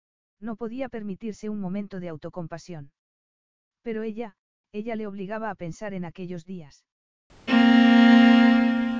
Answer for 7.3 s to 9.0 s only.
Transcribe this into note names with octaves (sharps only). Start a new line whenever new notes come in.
A#3 C4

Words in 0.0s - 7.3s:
No podía permitirse un momento de autocompasión. Pero ella, ella le obligaba a pensar en aquellos días.